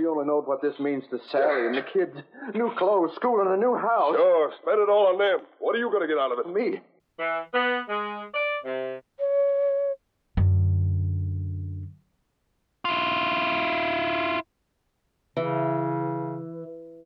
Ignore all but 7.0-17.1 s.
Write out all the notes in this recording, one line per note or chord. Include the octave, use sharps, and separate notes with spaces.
E3
B3
G#3
D5
C3
C#5
F#2 D3
E4 F4
C#3 E3